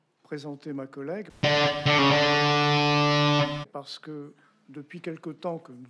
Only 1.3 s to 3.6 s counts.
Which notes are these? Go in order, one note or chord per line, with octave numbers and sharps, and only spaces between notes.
D3
D3
C#3
D3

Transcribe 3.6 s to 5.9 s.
parce que depuis quelque temps que nous